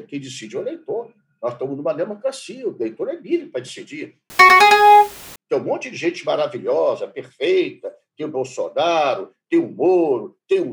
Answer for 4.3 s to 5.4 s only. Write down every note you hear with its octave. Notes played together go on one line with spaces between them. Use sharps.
F#4
F#4
G#4
G#4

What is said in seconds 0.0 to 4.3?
Quem decide é o eleitor. Nós estamos numa democracia, o eleitor é livre para decidir.